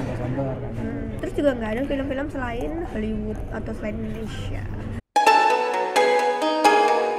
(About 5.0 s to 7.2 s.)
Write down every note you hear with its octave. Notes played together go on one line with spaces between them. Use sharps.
G#5
F#3 A4 A5
B3
F#3
B3 G#4 G#5
B3
D#4
A#3 G#4 G#5
B2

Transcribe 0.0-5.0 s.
Desember kan. Hmm, terus juga nggak ada film-film selain Hollywood atau selain Indonesia